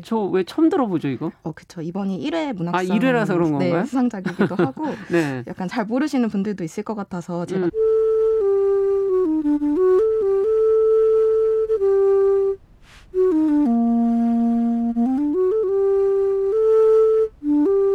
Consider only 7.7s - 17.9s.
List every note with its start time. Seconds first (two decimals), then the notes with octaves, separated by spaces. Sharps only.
7.74 A4
8.41 G4
9.09 F#4
9.25 D#4
9.43 D4
9.60 D4
9.76 F#4
9.99 A4
10.22 G4
10.44 A4
11.68 A4
11.79 G4
13.14 F#4
13.32 D#4
13.48 D4
13.66 A#3
14.95 A#3
15.06 C4
15.18 D4
15.34 F#4
15.52 A4
15.63 F#4
15.69 G4
16.52 A4
17.43 D4
17.66 G4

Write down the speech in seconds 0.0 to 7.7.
저 왜 처음 들어보죠, 이거? 어, 그쵸. 이번이 1회 문학상. 아, 1회라서 그런 건가요? 네, 수상작이기도 하고. 네. 약간 잘 모르시는 분들도 있을 것 같아서 제가 음.